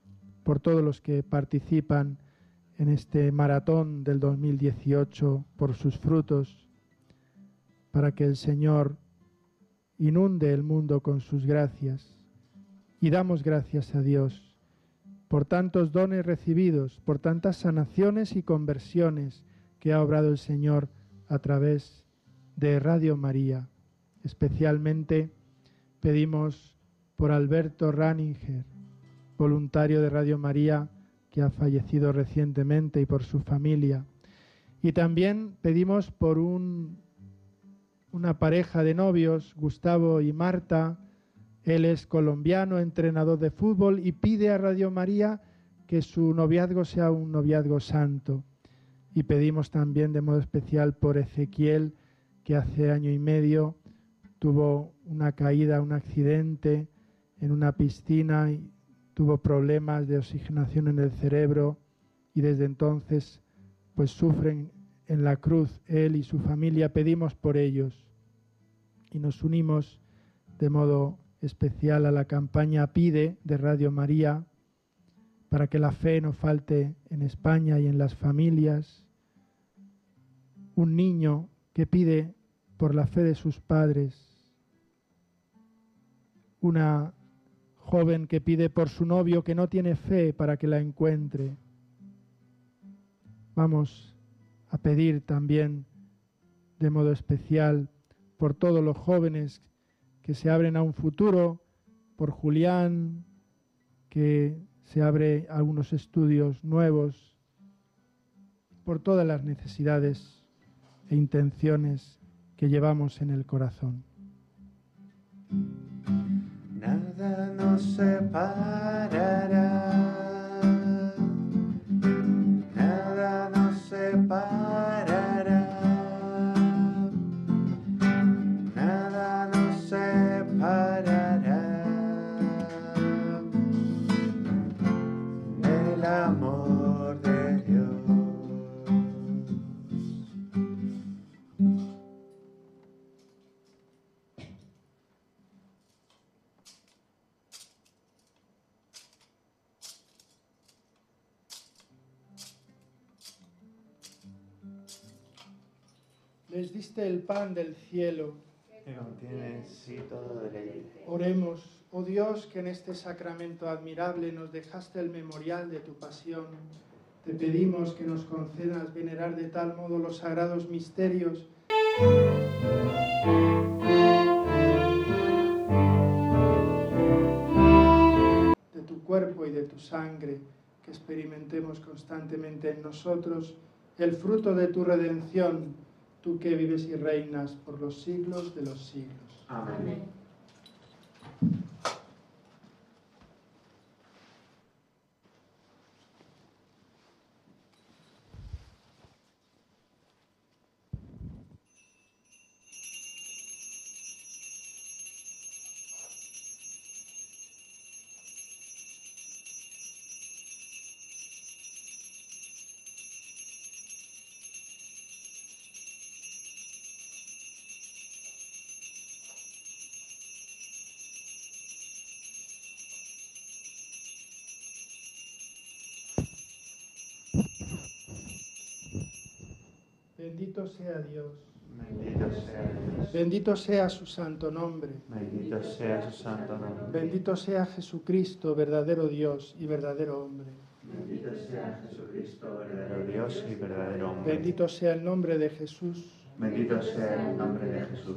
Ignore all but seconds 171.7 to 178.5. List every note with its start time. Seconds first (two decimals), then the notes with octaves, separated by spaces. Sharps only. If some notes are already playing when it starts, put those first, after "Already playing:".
Already playing: A4
171.98 G2 D3 A3 B4
172.29 C5
172.59 C2 B2 A3
172.91 F5
173.21 G2 E3 A3
173.82 A2 F3 A3 F4
174.45 E2 D3 A3 E4
174.75 F4
175.06 A2 G3 F4
175.68 G2 D3 A3
175.99 D4
176.29 E2 B2 A3
176.91 C2 C3 E3 D4
177.52 D2 C3 G3 E4
178.13 F2 C3 F3 A3 E4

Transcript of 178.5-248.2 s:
de tu cuerpo y de tu sangre, que experimentemos constantemente en nosotros el fruto de tu redención, tú que vives y reinas por los siglos de los siglos. Amén. Bendito sea Dios, Bendito sea Dios. bendito sea su santo nombre. Bendito sea su santo nombre. Bendito sea Jesucristo, verdadero Dios y verdadero hombre. Bendito sea Jesucristo, verdadero Dios y verdadero hombre. Bendito sea el nombre de Jesús. Bendito sea el nombre de Jesús.